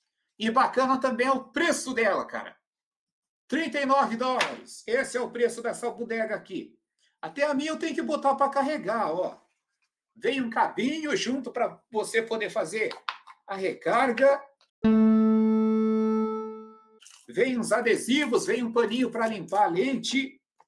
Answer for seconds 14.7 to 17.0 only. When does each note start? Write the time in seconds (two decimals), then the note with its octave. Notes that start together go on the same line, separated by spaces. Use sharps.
14.84 A3 A4